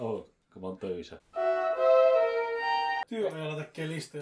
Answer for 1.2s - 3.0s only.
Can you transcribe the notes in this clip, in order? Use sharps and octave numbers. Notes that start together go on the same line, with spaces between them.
F#4 E5
C5 E5
A#4
G5 A#5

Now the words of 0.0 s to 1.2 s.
Oo, kun mä oon töissä.